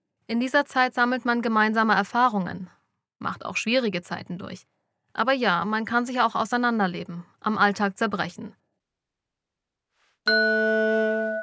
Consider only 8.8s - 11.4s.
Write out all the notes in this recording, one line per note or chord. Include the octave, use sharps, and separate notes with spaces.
A3 E5 F#6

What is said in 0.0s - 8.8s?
In dieser Zeit sammelt man gemeinsame Erfahrungen, macht auch schwierige Zeiten durch. Aber ja, man kann sich auch auseinanderleben, am Alltag zerbrechen.